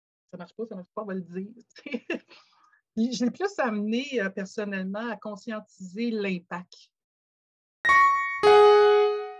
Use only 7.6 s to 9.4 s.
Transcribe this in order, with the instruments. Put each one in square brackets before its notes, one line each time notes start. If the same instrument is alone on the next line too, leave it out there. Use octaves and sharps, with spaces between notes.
[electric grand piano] C#6 A#6
G#4 F#5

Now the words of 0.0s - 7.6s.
Ça marche pas, ça marche pas, on va le dire. J'ai plus amené personnellement à conscientiser l'impact